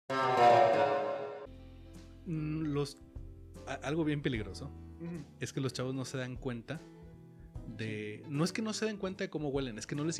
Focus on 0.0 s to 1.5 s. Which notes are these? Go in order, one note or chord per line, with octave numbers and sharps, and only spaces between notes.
C3
B2
A#2
A2
G#2